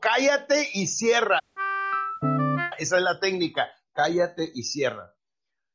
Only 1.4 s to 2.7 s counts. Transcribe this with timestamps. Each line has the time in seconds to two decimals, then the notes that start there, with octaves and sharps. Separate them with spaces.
1.58 G4
1.93 E6
2.22 D3 C4 E5
2.39 D5
2.57 F4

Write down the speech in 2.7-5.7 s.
Esa es la técnica. Cállate y cierra.